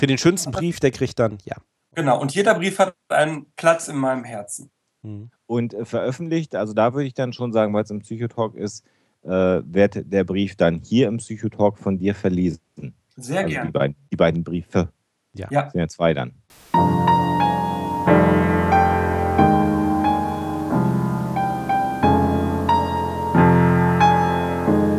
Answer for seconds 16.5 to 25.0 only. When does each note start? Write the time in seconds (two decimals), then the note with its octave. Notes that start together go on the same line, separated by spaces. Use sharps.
16.74 G1 F2 C3 F3 A#5
17.07 A#5
17.40 G#5
18.06 F1 F2 D#3 G3
18.72 G5
19.38 D#2 D#3 G#3 G5
20.04 G#5
20.70 C2 C3 F3 G#3
21.36 G5
21.69 G5
22.02 F1 F2 C#3 F3 G#3 G#5
22.69 A#5
23.35 F2 C3 F3
24.00 G#5
24.67 F2 D#3 G#3